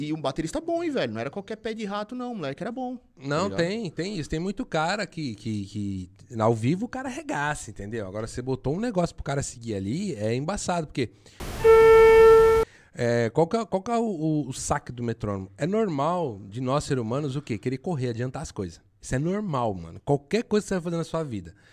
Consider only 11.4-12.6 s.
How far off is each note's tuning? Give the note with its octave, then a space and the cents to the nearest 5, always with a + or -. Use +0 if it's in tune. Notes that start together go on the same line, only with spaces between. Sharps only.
A4 +30